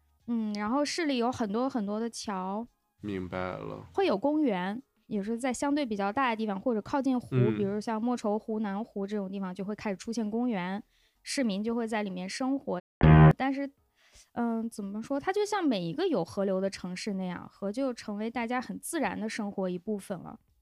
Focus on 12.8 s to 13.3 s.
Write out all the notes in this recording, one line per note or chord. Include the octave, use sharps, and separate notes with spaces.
D#2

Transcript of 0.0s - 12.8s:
嗯，然后市里有很多很多的桥，明白了，会有公园，也是在相对比较大的地方或者靠近湖，嗯比如像莫愁湖、南湖这种地方，就会开始出现公园，市民就会在里面生活。